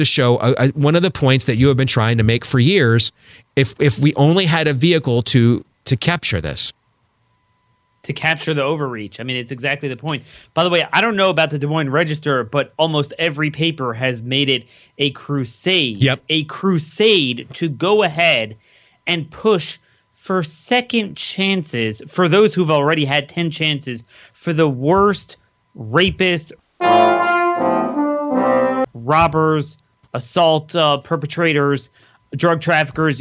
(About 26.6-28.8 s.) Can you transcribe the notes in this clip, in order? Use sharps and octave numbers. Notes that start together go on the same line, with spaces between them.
A2 E3 G3 F4
F4
A1 A2 F3 B3 C4
D4
C2 C3 G3 B3 C4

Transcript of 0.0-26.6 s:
show uh, uh, one of the points that you have been trying to make for years. If if we only had a vehicle to to capture this, to capture the overreach. I mean, it's exactly the point. By the way, I don't know about the Des Moines Register, but almost every paper has made it a crusade. Yep. A crusade to go ahead and push for second chances for those who've already had 10 chances for the worst rapists,